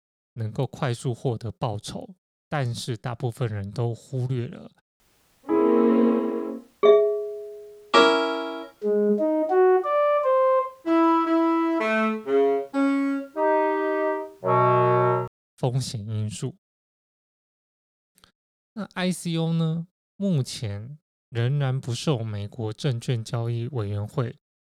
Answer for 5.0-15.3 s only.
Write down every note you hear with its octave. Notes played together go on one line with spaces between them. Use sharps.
A#3 C4 C#4 E4 G#4
G#4 E5
C#4 E4 A#4 D6
G#3
D#4
F#4
D5
C5
E4
E4
A3
C#3
C#4
D#4 G4
F#2 B2 F#3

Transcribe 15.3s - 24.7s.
风险因素。那 ICO 呢，目前 仍然不受美国证券交易委员会。